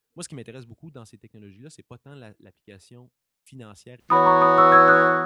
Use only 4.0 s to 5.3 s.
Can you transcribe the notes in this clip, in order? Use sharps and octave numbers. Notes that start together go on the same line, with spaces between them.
E3 B3 F#4 C#5 B5 D#6
A#5 C#6
B5 D#6
C#6 E6
E6 G#6
D#6 F#6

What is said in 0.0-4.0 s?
Moi, ce qui m'intéresse beaucoup dans ces technologies-là, c'est pas tant la- l'application financière